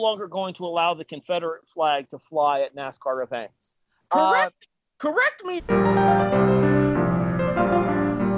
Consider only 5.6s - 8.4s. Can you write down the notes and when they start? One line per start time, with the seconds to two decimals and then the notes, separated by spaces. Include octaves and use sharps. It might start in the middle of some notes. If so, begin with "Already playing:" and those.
5.69 A#1 A#2 G3 A#4
5.85 A#5
5.97 G5
6.08 F5
6.20 D5
6.32 C2 C3 G3 C5
6.48 C5
6.63 D4 D5
6.95 C2 A#2 F3
7.39 C5
7.48 D5
7.56 A#1 A#2 G3 F4 F5
7.72 F4 F5
7.88 D4 D5
8.20 A#2 G3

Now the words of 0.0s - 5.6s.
longer going to allow the Confederate flag to fly at NASCAR events. Uh, Correct. correct me